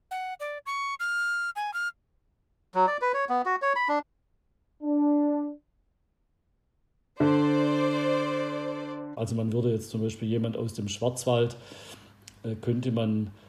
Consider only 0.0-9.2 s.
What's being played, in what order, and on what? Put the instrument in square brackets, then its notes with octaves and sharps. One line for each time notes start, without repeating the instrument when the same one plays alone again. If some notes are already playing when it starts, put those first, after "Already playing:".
[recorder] F#5
D5
C#6
F6
G#5
F6
[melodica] F#3
D5
B4
C#5
B3
F#4
C#5
B5
D4
[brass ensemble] D4
[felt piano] D3 [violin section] C5 D5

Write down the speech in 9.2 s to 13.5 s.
Also man würde jetzt zum Beispiel jemand aus dem Schwarzwald, äh, könnte man